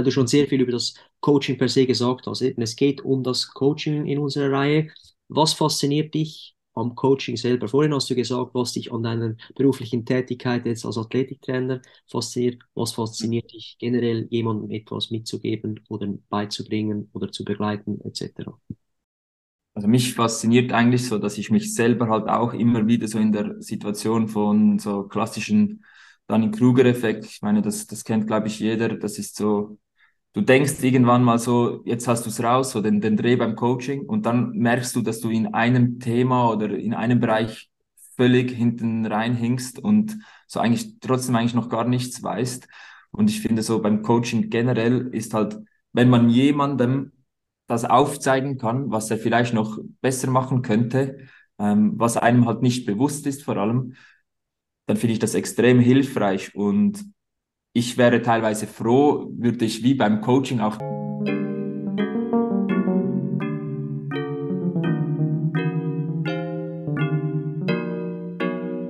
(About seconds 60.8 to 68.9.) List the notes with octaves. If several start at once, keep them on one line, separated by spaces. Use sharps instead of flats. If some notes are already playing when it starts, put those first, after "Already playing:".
Already playing: D3 G#4 C5 E5 G#5
G#3
G#3
G#3
G3 B3 D4 G4 A#4 D5
G3
G#3 C#4 F#4 A4
A#3
A#3
G3
F#3 B3 E4 G4
F#3
C#3
D3
D#3 A3 D4 G4
D3
C#3
D3
C#4 F4 A4
F#3
F3
E3
D#3 A3 C#4 F4
D3
D#3
E3
E3 C#4 F#4 A#4
E3
D3
E3
D#4 G4 C5 F5
D3
D#3 C4 D#4 G4
F#3
F3 A#3 D#4 F#4 A#4 D5
F#3 B3 D#4 F#4 A#4 C#5